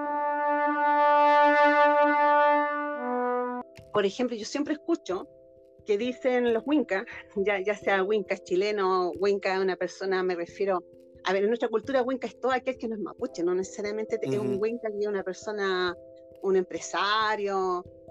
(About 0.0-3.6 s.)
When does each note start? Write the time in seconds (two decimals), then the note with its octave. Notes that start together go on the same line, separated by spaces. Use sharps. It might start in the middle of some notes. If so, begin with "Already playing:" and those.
Already playing: D4
0.69 D4
2.06 D4
2.97 B3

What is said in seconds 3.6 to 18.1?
por ejemplo, yo siempre escucho que dicen los Wincas, ya, ya sea Wincas chileno, Winca una persona, me refiero, a ver, en nuestra cultura Winca es todo aquel que no es mapuche, no necesariamente es un Winca que es una persona, un empresario,